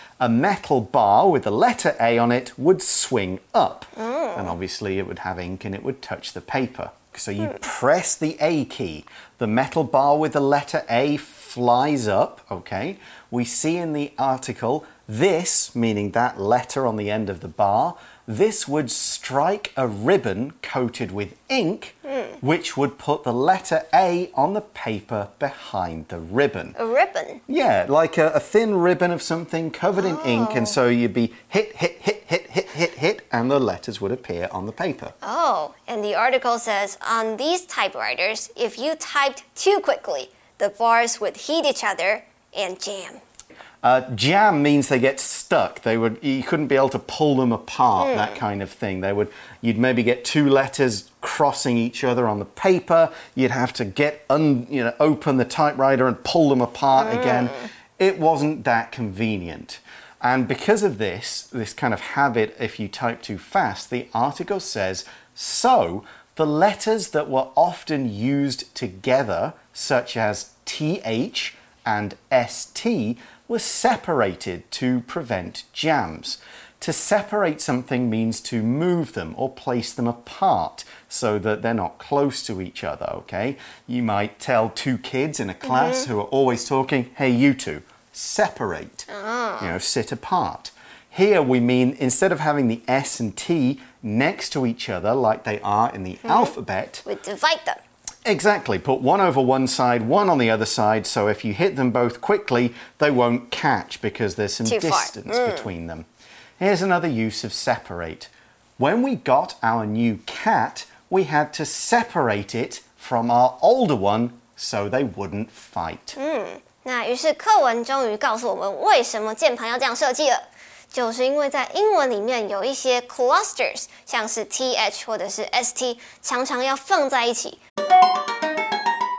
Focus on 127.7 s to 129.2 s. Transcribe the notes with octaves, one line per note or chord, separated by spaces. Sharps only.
D5
F#4
C6
D5
A#4
D#4
A4
G#5
A#5
B5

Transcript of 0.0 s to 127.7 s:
a metal bar with the letter A on it would swing up. Oh. And obviously, it would have ink and it would touch the paper. So you press the A key, the metal bar with the letter A flies up, okay? We see in the article this, meaning that letter on the end of the bar, this would strike a ribbon coated with ink, which would put the letter A on the paper behind the ribbon. A ribbon，Yeah, like a, a thin ribbon of something covered in ink, and so you'd be hit, hit, hit, hit, hit, hit, hit, and the letters would appear on the paper. Oh, and the article says on these typewriters, if you typed too quickly, the bars would hit each other and jam. Uh, jam means they get stuck. They would you couldn't be able to pull them apart. That kind of thing. They would you'd maybe get two letters crossing each other on the paper. You'd have to get un, you know open the typewriter and pull them apart again. It wasn't that convenient. And because of this, this kind of habit, if you type too fast, the article says so. The letters that were often used together, such as th and st, were separated to prevent jams. To separate something means to move them or place them apart so that they're not close to each other, okay? You might tell two kids in a class mm-hmm. who are always talking, hey, you two, separate, ah. you know, sit apart. Here we mean instead of having the S and T next to each other like they are in the mm-hmm. alphabet, We divide them. Exactly. Put one over one side, one on the other side, so if you hit them both quickly, they won't catch because there's some Too far. distance between them. Here's another use of separate. When we got our new cat, we had to separate it from our older one so they wouldn't fight. 那于是课文终于告诉我们为什么键盘要这样设计了，就是因为在英文里面有一些 clusters，像是 th 或者是 st，常常要放在一起。